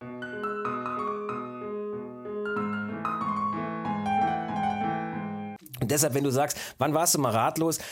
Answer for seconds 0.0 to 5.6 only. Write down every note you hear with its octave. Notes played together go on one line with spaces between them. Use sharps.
B2
F#6
G#3
E6
B2 D#6
D#6
G#3 C#6
D6
B2 D#6
G#3
B2
G#3
F6
G#2 E6
F6
E3 A3
D#6
G#2 C#6
C6
C#6
E3 A3
G#2 G#5
G5
E3 A3 G5
F#5
G#2 G#5
G5
F#5
G5
E3 A3
G#2